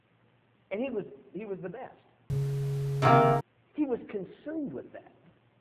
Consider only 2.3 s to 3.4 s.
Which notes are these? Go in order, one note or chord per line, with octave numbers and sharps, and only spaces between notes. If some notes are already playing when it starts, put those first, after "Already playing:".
Already playing: C#3
C3 D#3 A#3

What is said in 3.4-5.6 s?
He was consumed with that.